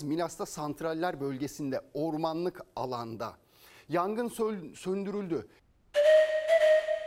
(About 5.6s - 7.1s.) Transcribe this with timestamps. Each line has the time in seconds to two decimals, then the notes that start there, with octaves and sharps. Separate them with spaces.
5.95 D5
6.03 D#5
6.49 E5
6.60 D#5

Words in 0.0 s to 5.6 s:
Milas'ta santraller bölgesinde ormanlık alanda Yangın söndürüldü.